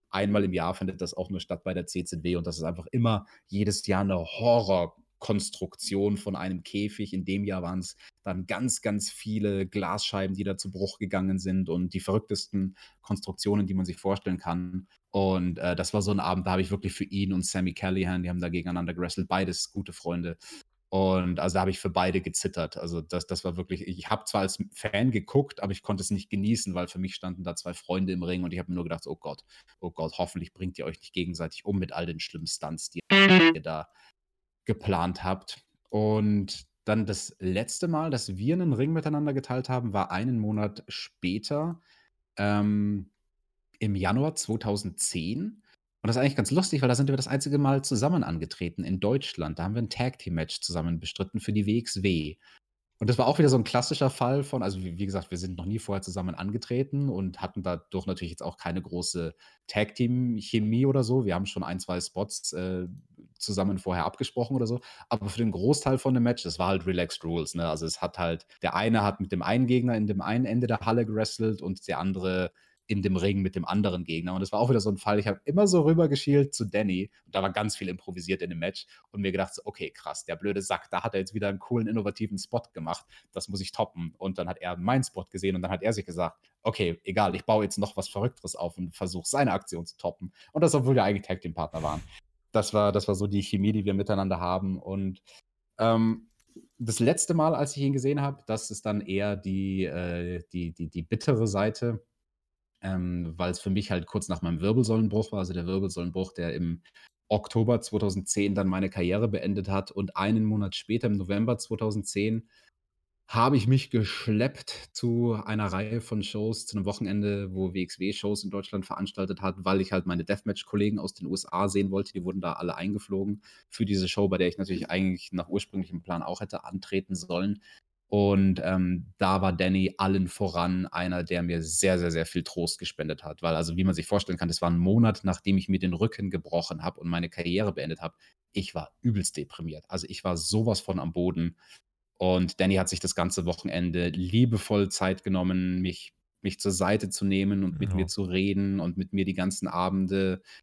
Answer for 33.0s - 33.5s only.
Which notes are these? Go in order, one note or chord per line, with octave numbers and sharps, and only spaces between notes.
G3
F#3
E3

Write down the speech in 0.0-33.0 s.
Einmal im Jahr findet das auch nur statt bei der CZW und das ist einfach immer jedes Jahr eine Horror Konstruktion von einem Käfig. In dem Jahr waren es dann ganz, ganz viele Glasscheiben, die da zu Bruch gegangen sind und die verrücktesten Konstruktionen, die man sich vorstellen kann. Und äh, das war so ein Abend, da habe ich wirklich für ihn und Sammy Callahan, die haben da gegeneinander gewrestelt, beides gute Freunde. Und also da habe ich für beide gezittert. Also das, das war wirklich, ich habe zwar als Fan geguckt, aber ich konnte es nicht genießen, weil für mich standen da zwei Freunde im Ring und ich habe mir nur gedacht, oh Gott, oh Gott, hoffentlich bringt ihr euch nicht gegenseitig um mit all den schlimmen Stunts, die